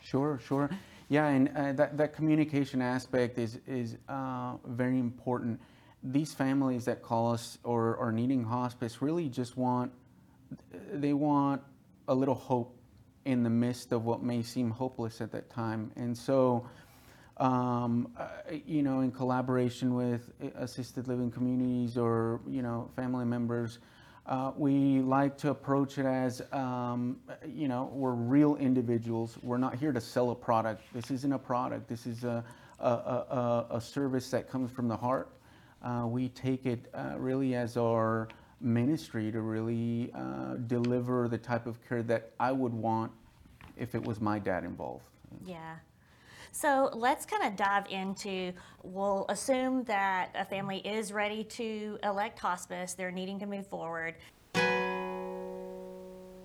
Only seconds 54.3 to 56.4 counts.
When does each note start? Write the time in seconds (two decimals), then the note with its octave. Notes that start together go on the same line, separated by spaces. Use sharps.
54.55 F#3 B4 G#5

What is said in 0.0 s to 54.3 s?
Sure, sure. Yeah, and uh, that, that communication aspect is, is uh, very important. These families that call us or are needing hospice really just want, they want a little hope in the midst of what may seem hopeless at that time. And so, um, uh, you know, in collaboration with assisted living communities or, you know, family members, uh, we like to approach it as, um, you know, we're real individuals. We're not here to sell a product. This isn't a product. This is a, a, a, a service that comes from the heart. Uh, we take it uh, really as our ministry to really uh, deliver the type of care that I would want if it was my dad involved. Yeah. So let's kind of dive into. We'll assume that a family is ready to elect hospice. They're needing to move forward,